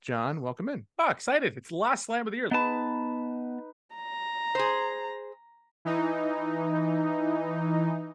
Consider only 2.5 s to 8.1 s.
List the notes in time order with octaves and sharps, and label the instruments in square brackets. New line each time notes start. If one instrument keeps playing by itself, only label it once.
[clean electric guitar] B3 A5 [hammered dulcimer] D#4 B4
[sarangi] A#5
[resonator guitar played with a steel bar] G#4 C5
[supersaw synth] E3 D#4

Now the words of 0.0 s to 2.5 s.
Jon, welcome in. Oh, excited. It's the last slam of the year.